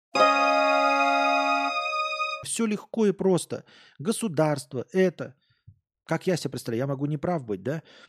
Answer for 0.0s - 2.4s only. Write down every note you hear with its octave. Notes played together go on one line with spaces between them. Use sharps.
C#4 C#5 D#5 F5 D#6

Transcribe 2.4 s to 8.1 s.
Все легко и просто. Государство– это, как я себе представляю, я могу не прав быть, да?